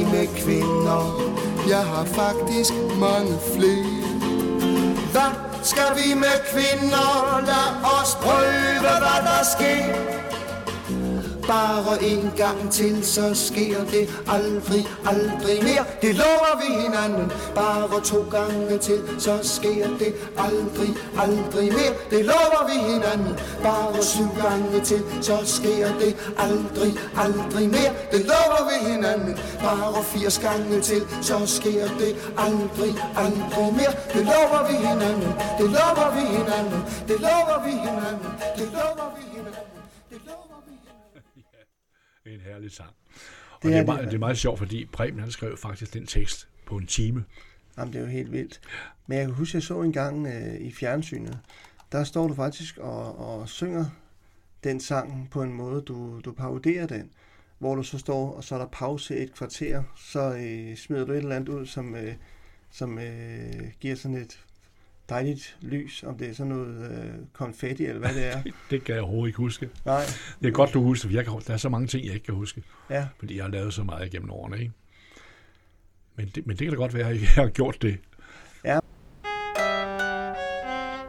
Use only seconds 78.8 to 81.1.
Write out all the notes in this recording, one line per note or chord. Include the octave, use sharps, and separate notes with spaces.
G#4
G3 D#5 E5
F#5
C#5
C4